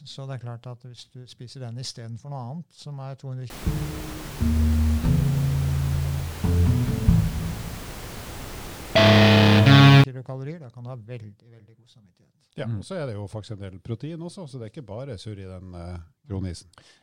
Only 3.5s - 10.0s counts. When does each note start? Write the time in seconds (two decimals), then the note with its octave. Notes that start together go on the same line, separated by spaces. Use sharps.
3.66 D3 D#4
4.41 D#2
5.04 E2 C#3
6.44 F2
6.66 B2
6.88 A2
7.08 E3
8.96 G#2 E5
9.66 C#3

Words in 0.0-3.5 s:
Så det er klart at hvis du spiser den istedenfor noe annet som er 200